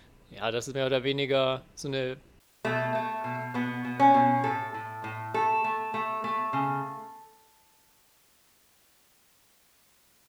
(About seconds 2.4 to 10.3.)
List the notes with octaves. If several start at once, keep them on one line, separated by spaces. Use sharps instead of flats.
B2 A3
A3
B2
B2 B3
B2
C#4
B2
A2 A4
A2
A2
A3 A4
A3
A3
A3
C#3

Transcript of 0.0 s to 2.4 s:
ja, das ist mehr oder weniger so eine